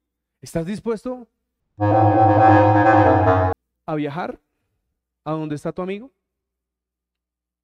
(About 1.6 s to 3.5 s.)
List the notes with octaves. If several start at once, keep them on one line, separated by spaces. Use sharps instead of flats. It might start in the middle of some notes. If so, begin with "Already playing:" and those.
G#2
A2
G#2
A2
G#2
A2
G#2
G#2
A2
G#2
F#2
F#2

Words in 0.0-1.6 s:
¿Estás dispuesto